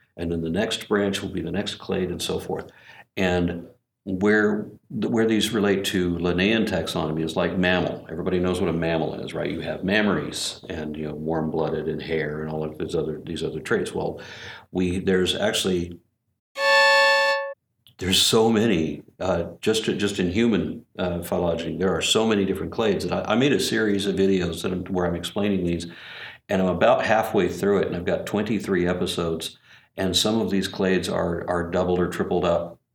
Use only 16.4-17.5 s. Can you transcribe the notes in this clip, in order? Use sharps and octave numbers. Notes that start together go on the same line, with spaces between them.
C#5 A5